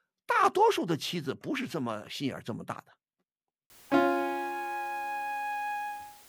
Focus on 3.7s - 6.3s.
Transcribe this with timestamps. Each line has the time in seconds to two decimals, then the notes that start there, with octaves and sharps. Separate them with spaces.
3.92 C#4 F4 G#5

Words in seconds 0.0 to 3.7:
大多数的妻子不是这么心眼这么大的。